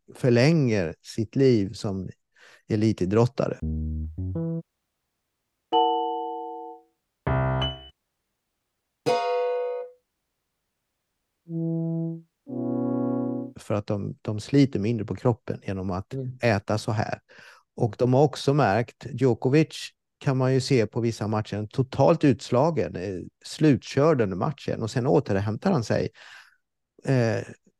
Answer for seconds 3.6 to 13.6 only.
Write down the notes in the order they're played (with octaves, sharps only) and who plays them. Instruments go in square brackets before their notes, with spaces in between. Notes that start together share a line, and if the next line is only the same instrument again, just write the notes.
[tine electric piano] D#2
F#2
E3
[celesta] E4 A#4 F#5 A5 F#7
[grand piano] C2
F#7
[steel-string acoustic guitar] G#4 B4 C#5 F5 G5 A#5
[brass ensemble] E3
B2 B3 C#4 E4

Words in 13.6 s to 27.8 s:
för att de, de sliter mindre på kroppen genom att mm. äta så här. Och de har också märkt, Djokovic kan man ju se på vissa matcher, totalt utslagen, eh, slutkörd under matchen och sen återhämtar han sig. Eh,